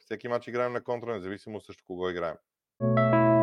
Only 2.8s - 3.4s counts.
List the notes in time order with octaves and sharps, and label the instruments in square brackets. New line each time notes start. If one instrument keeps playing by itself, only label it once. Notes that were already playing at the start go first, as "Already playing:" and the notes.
Already playing: [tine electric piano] B2 A3 C#5
E5
E4